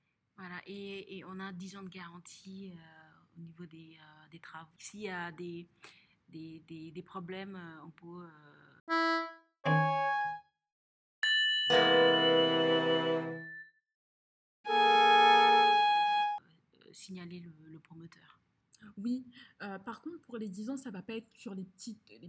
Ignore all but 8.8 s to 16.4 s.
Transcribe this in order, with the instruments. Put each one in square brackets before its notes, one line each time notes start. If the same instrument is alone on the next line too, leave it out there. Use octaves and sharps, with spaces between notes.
[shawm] E4
[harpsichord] D#3 C4 D4 [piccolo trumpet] C#5 [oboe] G#5
[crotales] A6 [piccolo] F#7
[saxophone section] C3 E3 [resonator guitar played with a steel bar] G#3 A#3 B3
[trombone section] A#3 G#4 A4 [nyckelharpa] G#5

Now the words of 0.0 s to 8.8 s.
Voilà, et, et on a 10 ans de garantie euh, au niveau des, des travaux. S'il y a des, des, des, des problèmes, on peut